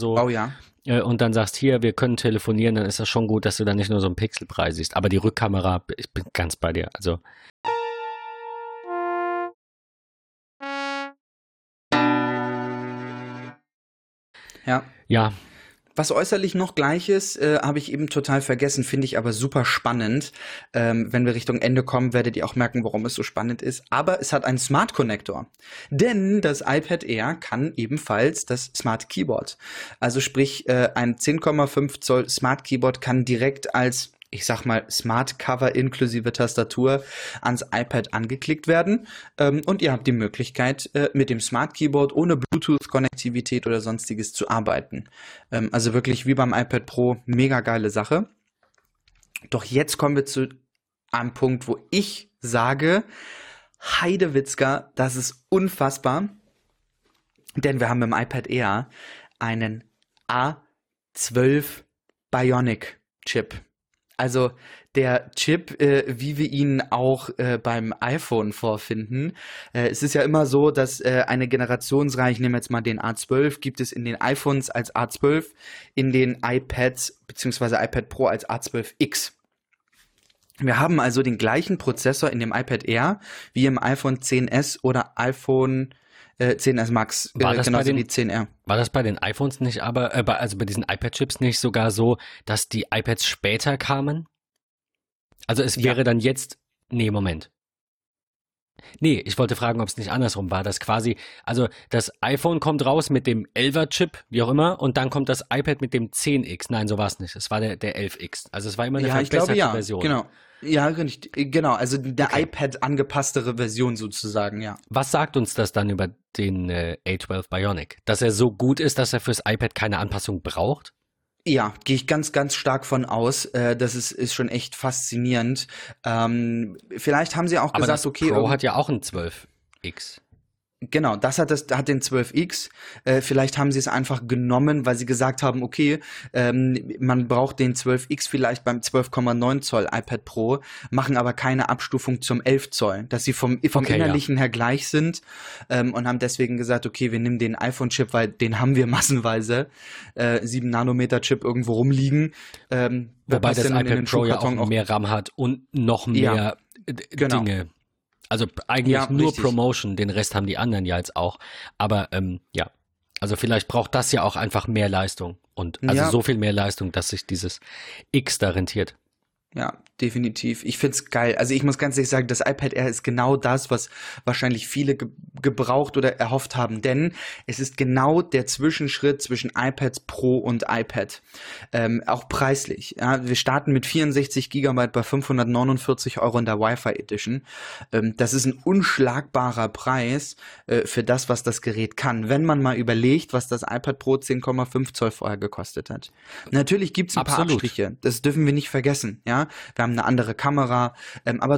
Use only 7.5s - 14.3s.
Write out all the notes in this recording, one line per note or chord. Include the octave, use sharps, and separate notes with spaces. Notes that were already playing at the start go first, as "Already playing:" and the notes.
A#4 A5 A#5
F4
C#4
B2 D4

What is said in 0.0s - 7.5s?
so. so. Oh ja. äh, und dann sagst, hier, wir können telefonieren, dann ist das schon gut, dass du da nicht nur so einen Pixelpreis siehst. Aber die Rückkamera, ich bin ganz bei dir. Also,